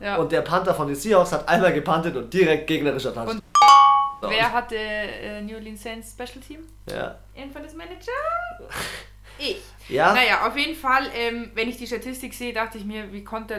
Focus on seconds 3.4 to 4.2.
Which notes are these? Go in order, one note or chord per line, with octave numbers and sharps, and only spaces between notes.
D6
G#5
C#6